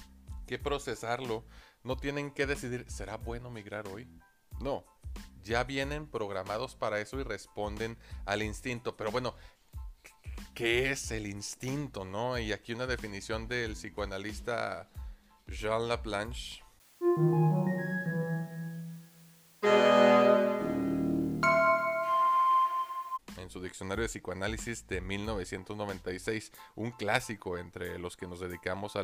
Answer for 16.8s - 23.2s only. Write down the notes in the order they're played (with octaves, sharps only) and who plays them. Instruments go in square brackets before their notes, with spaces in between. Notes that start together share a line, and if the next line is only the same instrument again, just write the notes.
[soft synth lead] F4
D#3
G#5
F#3
A#6
G#6
E3
[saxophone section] B2 G#3 [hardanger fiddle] D5 D#5
[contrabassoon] D#1 [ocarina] E4
[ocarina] E5 [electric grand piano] C6 [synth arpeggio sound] F6 C#7
[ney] C6